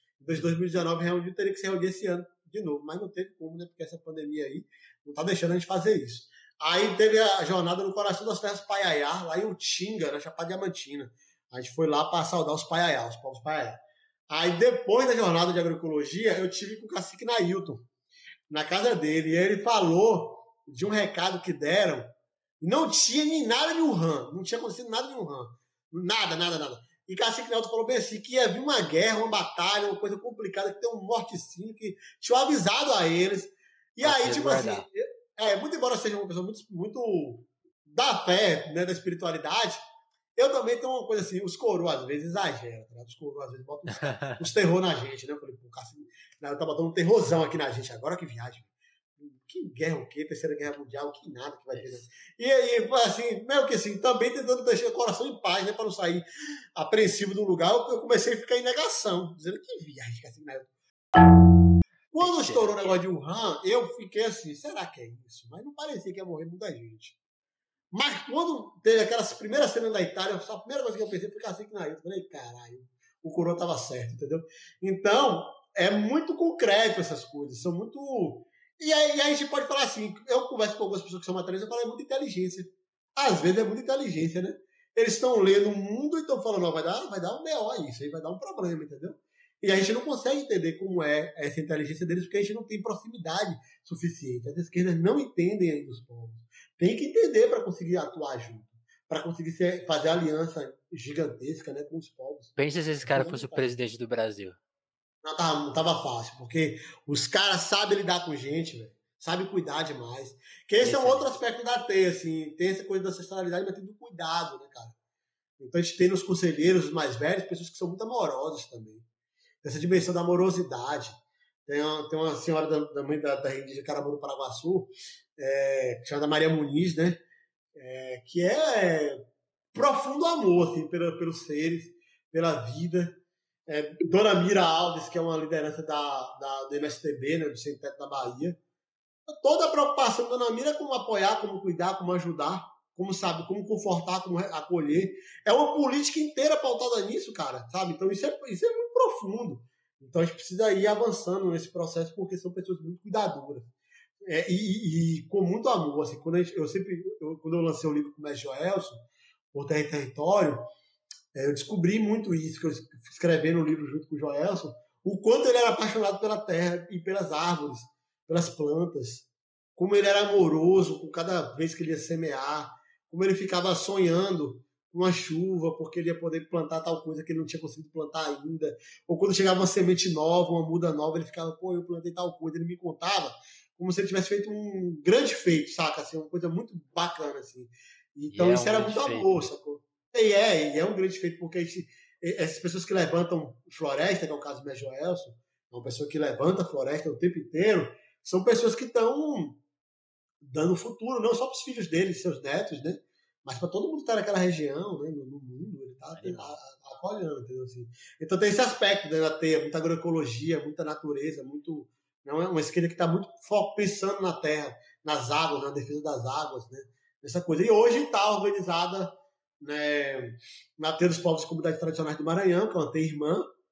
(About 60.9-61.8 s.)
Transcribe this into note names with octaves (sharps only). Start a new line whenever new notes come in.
F2 F3 E4 F#5